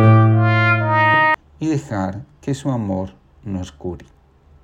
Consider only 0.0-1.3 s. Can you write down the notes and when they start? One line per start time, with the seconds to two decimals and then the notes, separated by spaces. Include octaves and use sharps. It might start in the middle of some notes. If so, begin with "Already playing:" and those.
Already playing: A2 G4
0.33 F4
0.80 D#4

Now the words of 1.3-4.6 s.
y dejar que su amor nos cure.